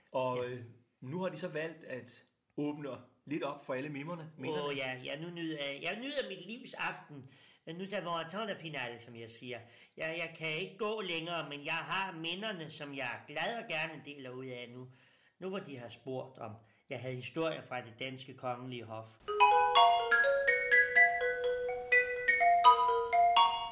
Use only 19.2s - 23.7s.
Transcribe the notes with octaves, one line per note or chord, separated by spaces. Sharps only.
G#4
G#5 B5
B4
F5 A#5 C#6
A#4
F6 G#6
C#5
B4 A#6 C#7
B4 G#6 B6
F5 G#6 B6
B4
B4
F#5
B4 B6 D#7
B4
A#6 C#7
F5
A#4 B5 D#6
A#4
F5
F#5 A#5 C#6